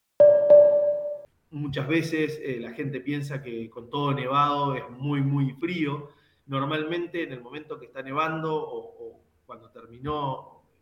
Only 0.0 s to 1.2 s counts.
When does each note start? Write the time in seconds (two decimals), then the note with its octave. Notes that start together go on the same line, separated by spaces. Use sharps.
0.20 D5
0.50 D5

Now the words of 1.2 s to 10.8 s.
Muchas veces eh, la gente piensa que con todo nevado es muy, muy frío. Normalmente en el momento que está nevando o, cuando terminó